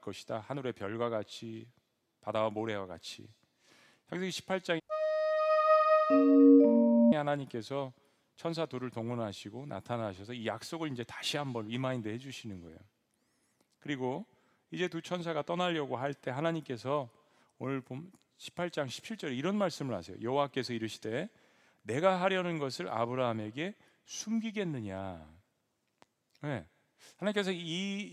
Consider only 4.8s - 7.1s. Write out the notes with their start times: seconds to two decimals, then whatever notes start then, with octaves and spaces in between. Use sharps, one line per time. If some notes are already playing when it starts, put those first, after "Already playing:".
4.91 D#5
6.10 C#4 A#4
6.60 A#3 D5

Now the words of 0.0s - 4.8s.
것이다. 하늘의 별과 같이 바다와 모래와 같이. 창세기 18장에